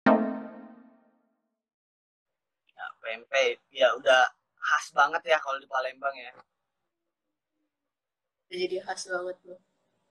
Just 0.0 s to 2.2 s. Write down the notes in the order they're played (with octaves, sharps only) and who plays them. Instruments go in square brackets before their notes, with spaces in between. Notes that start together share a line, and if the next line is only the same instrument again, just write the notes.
[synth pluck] A3 A#3 C4 D#4